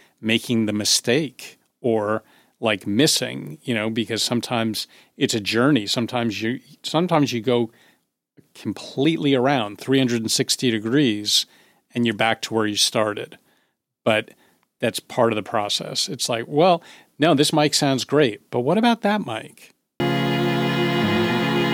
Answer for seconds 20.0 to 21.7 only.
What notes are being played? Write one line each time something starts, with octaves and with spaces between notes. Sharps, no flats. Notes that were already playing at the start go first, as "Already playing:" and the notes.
Already playing: C#3 F3 A3 F4 G#4 B4
G#2
A2
B2
C#3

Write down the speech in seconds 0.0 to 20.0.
making the mistake or like missing, you know, because sometimes it's a journey. Sometimes you sometimes you go completely around 360 degrees and you're back to where you started. But that's part of the process. It's like, well, no, this mic sounds great, but what about that mic?